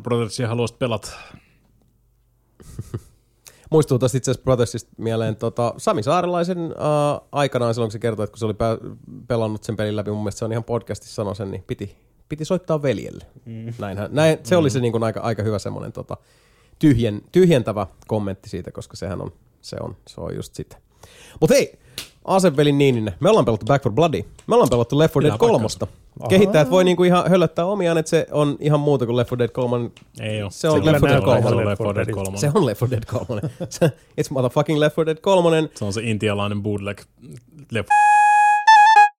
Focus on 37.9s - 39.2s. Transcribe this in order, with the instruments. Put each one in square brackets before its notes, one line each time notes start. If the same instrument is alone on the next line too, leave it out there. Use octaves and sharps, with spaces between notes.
[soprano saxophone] G#5
A5
G#5
A5
G#5